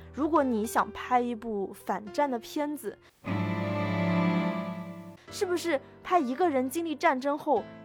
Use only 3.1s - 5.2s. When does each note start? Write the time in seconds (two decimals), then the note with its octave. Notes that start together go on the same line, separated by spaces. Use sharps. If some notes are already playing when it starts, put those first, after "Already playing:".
3.24 G#2 F3 F#3 D4 E4 D5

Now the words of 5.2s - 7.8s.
是不是拍一个人经历战争后